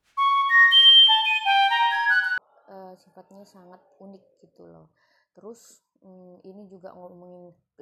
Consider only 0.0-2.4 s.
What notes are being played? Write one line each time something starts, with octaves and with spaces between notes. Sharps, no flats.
C#6
A#6
G7
A5
D#7
G5
A#5
G#6
F#6
F#6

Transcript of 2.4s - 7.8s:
uh, sifatnya sangat unik gitu loh. Terus hmm, ini juga ngomongin